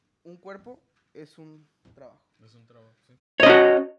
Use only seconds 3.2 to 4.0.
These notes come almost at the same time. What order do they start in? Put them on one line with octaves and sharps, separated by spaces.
C#5 D#5 C#4 F#4